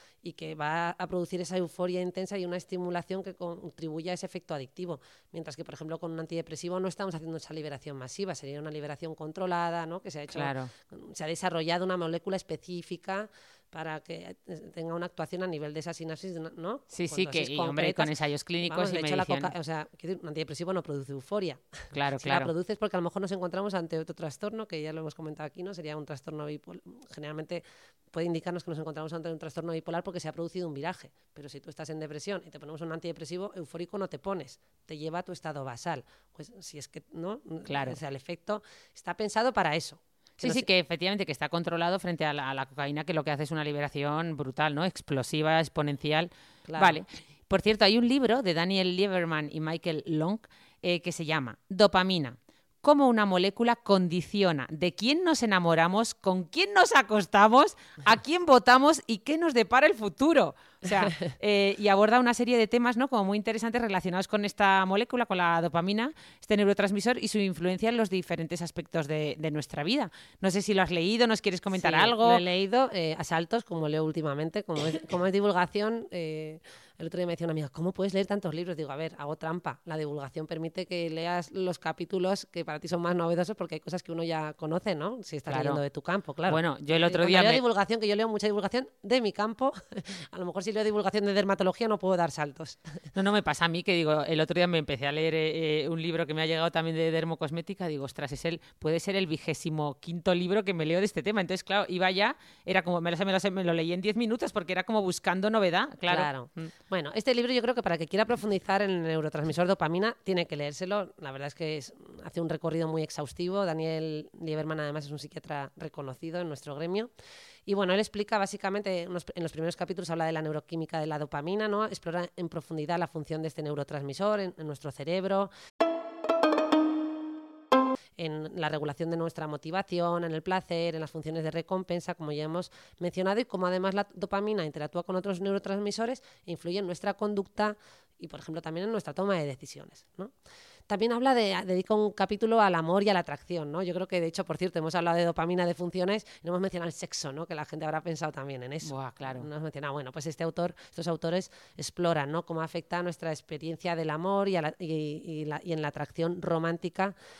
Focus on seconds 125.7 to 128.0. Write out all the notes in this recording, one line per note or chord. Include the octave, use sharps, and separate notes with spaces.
E4 E5
D#5
E4 E5
D#4 D#5
D5
D#4 D#5
D#4 D#5
C4 C5